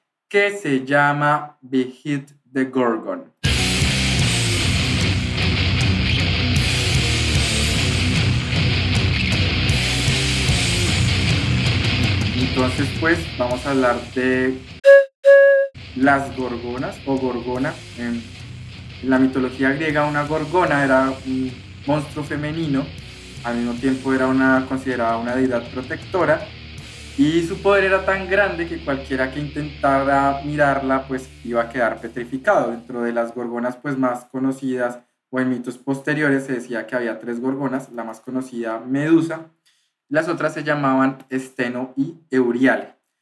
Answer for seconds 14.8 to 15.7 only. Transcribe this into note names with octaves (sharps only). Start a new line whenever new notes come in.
C#5
C#5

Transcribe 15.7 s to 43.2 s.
las gorgonas o gorgona. En, la mitología griega, una gorgona era un monstruo femenino, al mismo tiempo era una, considerada una deidad protectora y su poder era tan grande que cualquiera que intentara mirarla pues iba a quedar petrificado. Dentro de las gorgonas pues más conocidas o en mitos posteriores se decía que había tres gorgonas, la más conocida Medusa, las otras se llamaban Esteno y Euriale.